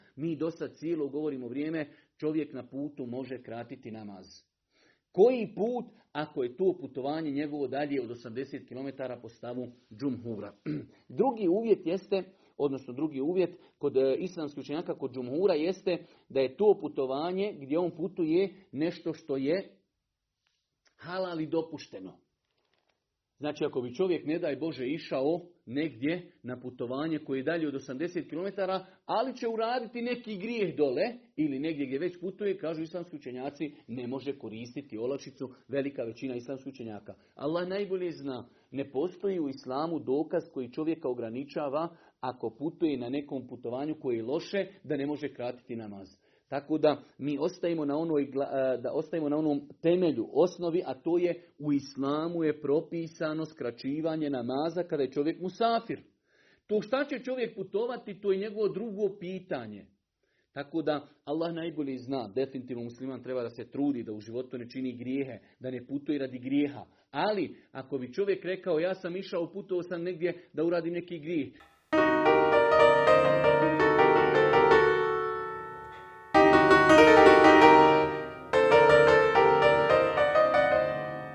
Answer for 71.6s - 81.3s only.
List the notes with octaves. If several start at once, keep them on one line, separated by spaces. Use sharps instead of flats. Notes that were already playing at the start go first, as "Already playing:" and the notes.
D#4
F#4
G4 A#4
A#4 D5
D#5
A#4 D5
C5 D#5
C5 D#5
A#4 D5
D#4
F#4 A4
G4 A#4
F#4 A4
A4 C5
G4 A#4
F#4 A4
D#4 G4
F#4
F#4
D#4
A#4
A4
G4
F#4
D#4 G4
G4 A#4
A4 C5
A#4 D5
A#4 D5
A4 C5
G4 A#4
A#4 D5
C5 D#5
D5 F#5
C5 D#5
D5 F#5
C5 D#5